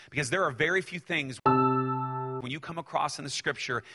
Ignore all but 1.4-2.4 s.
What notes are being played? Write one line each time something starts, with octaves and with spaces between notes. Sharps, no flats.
C3 A5 E6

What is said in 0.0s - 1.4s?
because there are very few things